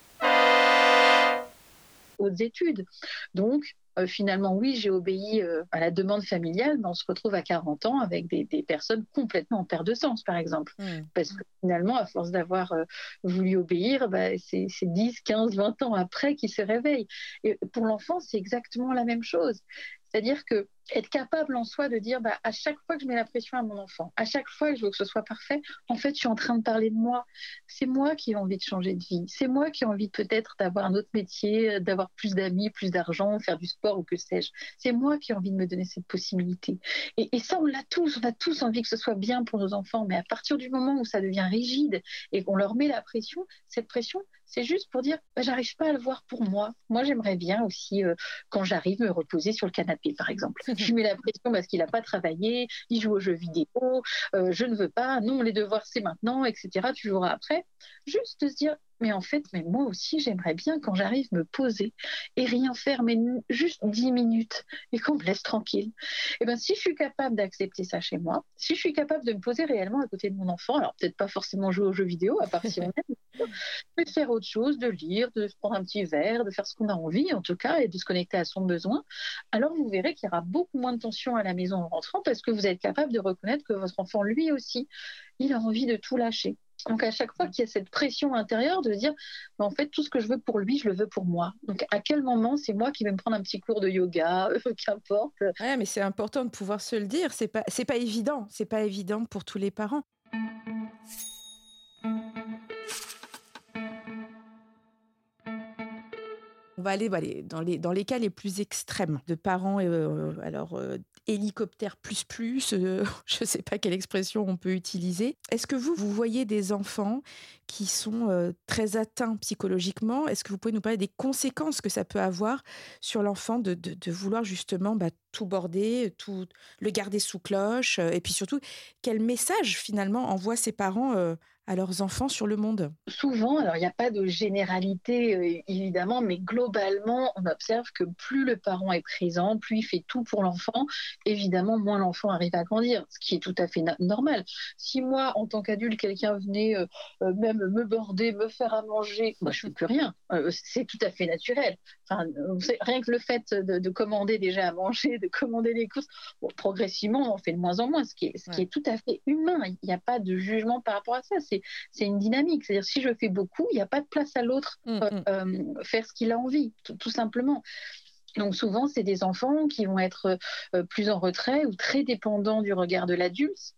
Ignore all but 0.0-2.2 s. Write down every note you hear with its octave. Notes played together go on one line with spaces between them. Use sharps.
B3 D4 B4 C5 D#5 F5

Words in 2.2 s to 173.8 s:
hautes études. Donc, euh, finalement, oui, j'ai obéi euh, à la demande familiale, mais on se retrouve à 40 ans avec des, personnes complètement en perte de sens, par exemple. Hmm. Parce que finalement, à force d'avoir euh, voulu obéir, bah, c'est 10, 15, 20 ans après qu'ils se réveillent. Et pour l'enfant, c'est exactement la même chose. C'est-à-dire que être capable en soi de dire bah, à chaque fois que je mets la pression à mon enfant, à chaque fois que je veux que ce soit parfait, en fait, je suis en train de parler de moi. C'est moi qui ai envie de changer de vie. C'est moi qui ai envie peut-être d'avoir un autre métier, d'avoir plus d'amis, plus d'argent, faire du sport ou que sais-je. C'est moi qui ai envie de me donner cette possibilité. Et, et ça, on l'a tous. On a tous envie que ce soit bien pour nos enfants. Mais à partir du moment où ça devient rigide et qu'on leur met la pression, cette pression, c'est juste pour dire bah, j'arrive pas à le voir pour moi. Moi, j'aimerais bien aussi, euh, quand j'arrive, me reposer sur le canapé, par exemple. je mets la pression parce qu'il n'a pas travaillé, il joue aux jeux vidéo, euh, je ne veux pas, non, les devoirs c'est maintenant, etc. Tu joueras après. Juste se dire, mais en fait, mais moi aussi, j'aimerais bien quand j'arrive me poser et rien faire, mais juste dix minutes et qu'on me laisse tranquille. Et eh ben, si je suis capable d'accepter ça chez moi, si je suis capable de me poser réellement à côté de mon enfant, alors peut-être pas forcément jouer aux jeux vidéo, à part si on aime, mais de faire autre chose, de lire, de prendre un petit verre, de faire ce qu'on a envie, en tout cas, et de se connecter à son besoin, alors vous verrez qu'il y aura beaucoup moins de tension à la maison en rentrant parce que vous êtes capable de reconnaître que votre enfant, lui aussi, il a envie de tout lâcher. Donc à chaque fois qu'il y a cette pression intérieure de dire, en fait, tout ce que je veux pour lui, je le veux pour moi. Donc à quel moment c'est moi qui vais me prendre un petit cours de yoga, qu'importe. Ouais, mais c'est important de pouvoir se le dire. C'est pas, c'est pas évident. C'est pas évident pour tous les parents. On va aller, dans, les, dans les cas les plus extrêmes de parents, euh, alors euh, hélicoptère plus plus, euh, je ne sais pas quelle expression on peut utiliser. Est-ce que vous, vous voyez des enfants qui sont très atteints psychologiquement? Est-ce que vous pouvez nous parler des conséquences que ça peut avoir sur l'enfant de, de, vouloir justement bah, tout border, tout le garder sous cloche Et puis surtout, quel message finalement envoient ses parents à leurs enfants sur le monde Souvent, alors il n'y a pas de généralité euh, évidemment, mais globalement, on observe que plus le parent est présent, plus il fait tout pour l'enfant, évidemment, moins l'enfant arrive à grandir, ce qui est tout à fait normal. Si moi, en tant qu'adulte, quelqu'un venait euh, euh, même me border, me faire à manger, moi je ne fais plus rien. c'est tout à fait naturel. Enfin, rien que le fait de, commander déjà à manger, de commander les courses, progressivement, on fait de moins en moins, ce qui est, ce qui est tout à fait humain. Il n'y a pas de jugement par rapport à ça. C'est c'est une dynamique. C'est-à-dire, si je fais beaucoup, il n'y a pas de place à l'autre mm, euh, mm. Euh, faire ce qu'il a envie, tout, simplement. Donc souvent, c'est des enfants qui vont être euh, plus en retrait ou très dépendants du regard de l'adulte.